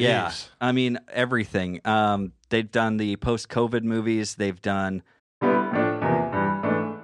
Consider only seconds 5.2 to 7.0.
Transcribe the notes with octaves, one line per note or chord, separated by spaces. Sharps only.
D3 G3 B3 E4
A2 F3 A3 D4
E2 C3 F3 A#3
G2 E3 G3
G#2 E3 A3 D4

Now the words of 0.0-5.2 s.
yeah. I mean everything. Um, they've done the post-COVID movies. They've done